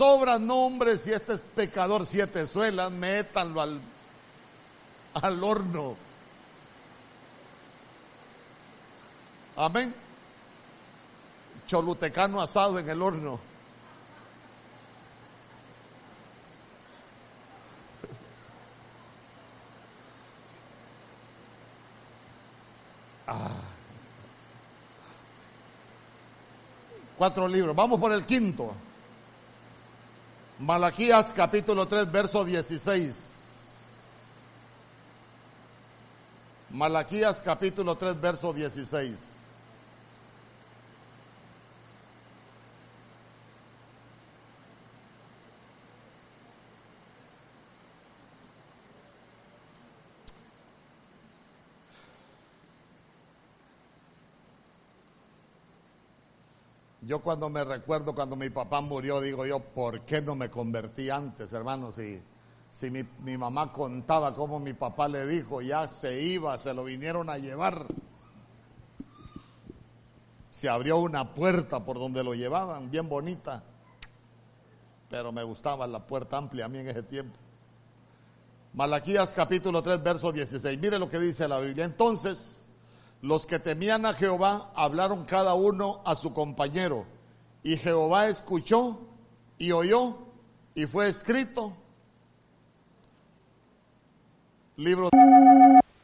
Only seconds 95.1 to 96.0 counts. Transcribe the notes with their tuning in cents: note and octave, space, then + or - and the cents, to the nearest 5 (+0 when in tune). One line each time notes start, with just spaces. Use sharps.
C#4 -35 F#5 +0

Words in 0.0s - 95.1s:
obras, no hombre, si este es pecador siete suelas, métanlo al, al horno. Amén cholutecano asado en el horno. Ah. Cuatro libros. Vamos por el quinto. Malaquías capítulo 3, verso 16. Malaquías capítulo 3, verso 16. Yo cuando me recuerdo cuando mi papá murió, digo yo, ¿por qué no me convertí antes, hermano? Si, si mi, mi mamá contaba cómo mi papá le dijo, ya se iba, se lo vinieron a llevar. Se abrió una puerta por donde lo llevaban, bien bonita. Pero me gustaba la puerta amplia a mí en ese tiempo. Malaquías capítulo 3, verso 16. Mire lo que dice la Biblia. Entonces, los que temían a Jehová hablaron cada uno a su compañero. Y Jehová escuchó y oyó y fue escrito. Libro